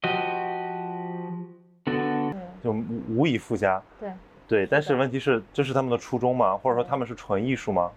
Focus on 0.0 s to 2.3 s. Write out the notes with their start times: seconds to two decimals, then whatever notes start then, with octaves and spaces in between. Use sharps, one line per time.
0.04 F3 F#4 G4 D#5
1.87 D3 B3 F#4 A4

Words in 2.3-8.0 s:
就无以复加。对。对，但是问题是，这是他们的初衷吗？或者说他们是纯艺术吗？